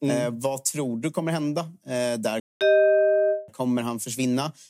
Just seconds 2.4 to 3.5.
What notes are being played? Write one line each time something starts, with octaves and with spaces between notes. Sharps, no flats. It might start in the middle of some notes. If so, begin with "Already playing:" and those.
G4 D#5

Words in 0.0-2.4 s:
Eh, vad tror du kommer hända eh, där?